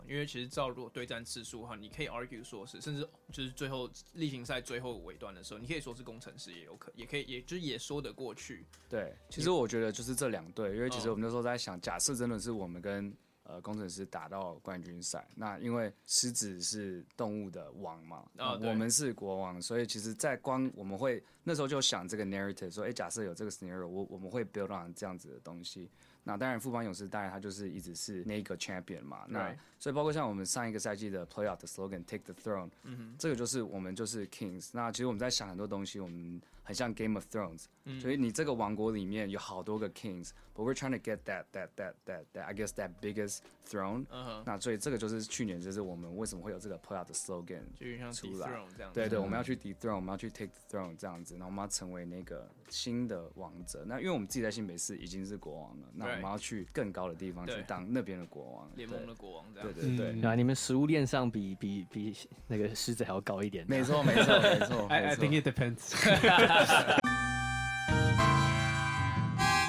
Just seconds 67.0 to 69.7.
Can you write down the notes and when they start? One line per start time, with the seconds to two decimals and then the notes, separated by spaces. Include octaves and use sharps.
67.04 B1 B3 G5 D6 A6
67.88 E2 A2 C3 G3 D#4 A#4
68.18 A2 C#3 E5 C6
68.97 D#1 F#2 A#2
69.16 A#2 D#3 F#3
69.39 E2 B3 G4 G#5 C6